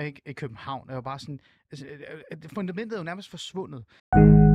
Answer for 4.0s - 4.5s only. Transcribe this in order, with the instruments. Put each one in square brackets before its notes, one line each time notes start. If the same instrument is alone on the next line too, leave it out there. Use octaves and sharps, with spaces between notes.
[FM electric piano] G#1 G#2 D#3 G#3 F#5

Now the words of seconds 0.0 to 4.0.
ikke, i København. Var bare sådan, altså, øh, fundamentet er jo nærmest forsvundet.